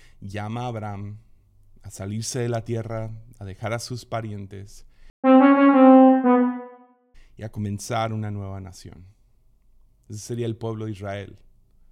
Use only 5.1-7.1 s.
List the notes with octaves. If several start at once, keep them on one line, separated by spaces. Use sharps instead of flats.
C4
C#4
C#4
C4
B3